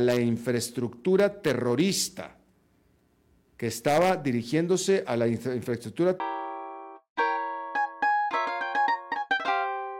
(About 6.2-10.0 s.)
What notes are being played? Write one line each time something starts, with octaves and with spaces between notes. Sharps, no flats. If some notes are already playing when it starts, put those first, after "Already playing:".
Already playing: E4 G4 A#4 C#5
E4 A#4 C#5 G5
G#5
G#5
F4 A#4 C#5 E5
F5
G5
G#5
A#5
A#5
G#5
G5
E5
G4 C5 F5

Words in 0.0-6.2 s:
la infraestructura terrorista que estaba dirigiéndose a la infraestructura